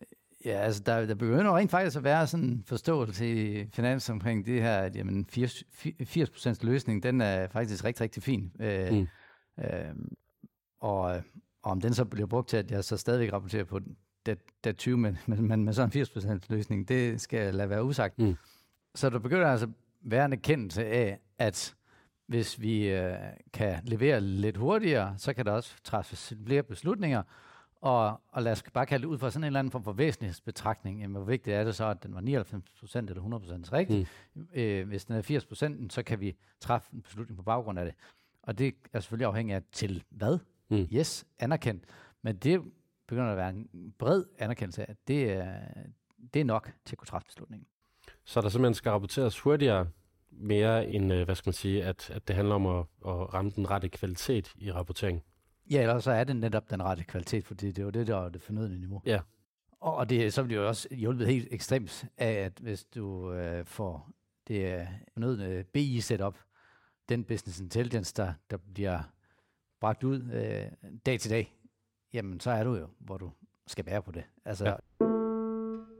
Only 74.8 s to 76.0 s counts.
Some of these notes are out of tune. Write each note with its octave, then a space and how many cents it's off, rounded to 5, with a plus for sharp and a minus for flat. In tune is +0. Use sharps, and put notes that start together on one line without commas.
A3 +20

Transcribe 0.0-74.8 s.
Ja, altså der, der begynder rent faktisk at være sådan en forståelse i finans omkring det her, at jamen 80, 80% løsning, den er faktisk rigtig, rigtig fin. Øh, mm. øh, og, og om den så bliver brugt til, at jeg så stadigvæk rapporterer på det, det 20, men, men, men med sådan en 80% løsning, det skal jeg lade være usagt. Mm. Så der begynder altså være en erkendelse af, at hvis vi øh, kan levere lidt hurtigere, så kan der også træffes flere beslutninger, og, og lad os bare kalde det ud fra sådan en eller anden form for væsentlighedsbetragtning. Jamen, hvor vigtigt er det så, at den var 99% eller 100% rigtig? Mm. Øh, hvis den er 80%, så kan vi træffe en beslutning på baggrund af det. Og det er selvfølgelig afhængigt af til hvad? Mm. Yes, anerkendt. Men det begynder at være en bred anerkendelse af, at det er, det er nok til at kunne træffe beslutningen. Så der simpelthen skal rapporteres hurtigere, mere end, øh, hvad skal man sige, at, at det handler om at, at ramme den rette kvalitet i rapporteringen? Ja, eller så er det netop den rette kvalitet, fordi det er jo det, der er det fornødende niveau. Ja. Og det, så bliver det jo også hjulpet helt ekstremt af, at hvis du øh, får det fornødende BI-setup, den business intelligence, der, der bliver bragt ud øh, dag til dag, jamen så er du jo, hvor du skal være på det. Altså, ja.